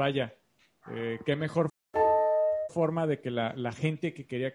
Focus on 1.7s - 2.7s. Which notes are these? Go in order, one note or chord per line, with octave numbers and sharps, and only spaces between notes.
A4 D#5 A5